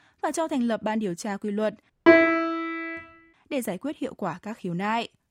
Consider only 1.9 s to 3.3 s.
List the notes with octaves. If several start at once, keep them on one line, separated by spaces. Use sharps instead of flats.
E4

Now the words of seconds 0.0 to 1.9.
và cho thành lập ban điều tra quy luật